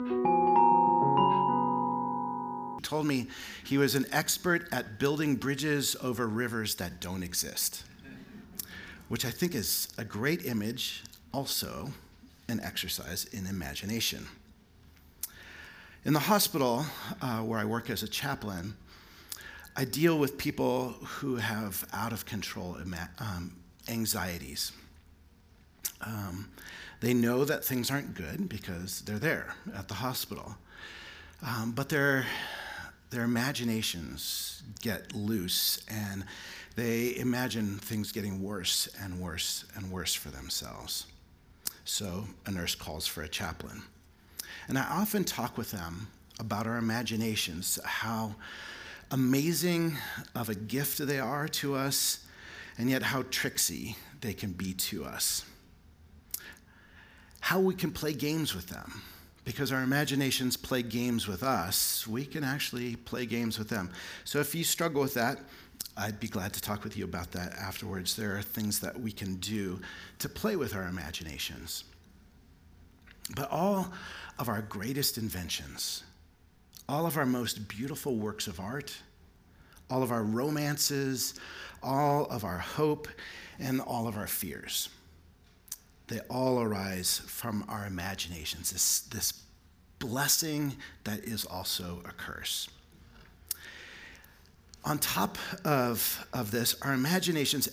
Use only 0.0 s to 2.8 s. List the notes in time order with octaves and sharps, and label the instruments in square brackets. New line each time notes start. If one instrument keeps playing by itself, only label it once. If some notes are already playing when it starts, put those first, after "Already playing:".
Already playing: [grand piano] B3
F#4
[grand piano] F3 [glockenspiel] G#5
[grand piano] F#4
[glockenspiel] G#5
[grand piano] B3 [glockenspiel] A#5
[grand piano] F3
F3
C#3
[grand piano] F#3 [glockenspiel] B5
[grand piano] F#3
B3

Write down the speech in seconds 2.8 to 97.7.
told me he was an expert at building bridges over rivers that don't exist, which I think is a great image, also an exercise in imagination. In the hospital uh, where I work as a chaplain, I deal with people who have out of control um, anxieties. Um, they know that things aren't good because they're there at the hospital. Um, but their, their imaginations get loose and they imagine things getting worse and worse and worse for themselves. So a nurse calls for a chaplain. And I often talk with them about our imaginations, how amazing of a gift they are to us, and yet how tricksy they can be to us. How we can play games with them. Because our imaginations play games with us, we can actually play games with them. So if you struggle with that, I'd be glad to talk with you about that afterwards. There are things that we can do to play with our imaginations. But all of our greatest inventions, all of our most beautiful works of art, all of our romances, all of our hope, and all of our fears, they all arise from our imaginations, this, this blessing that is also a curse on top of, of this, our imaginations,